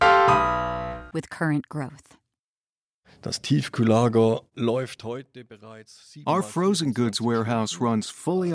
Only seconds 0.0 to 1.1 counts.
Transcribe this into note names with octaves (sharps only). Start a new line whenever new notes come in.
G4 A4 F5 G5 C6 F6
B1 B5 D#6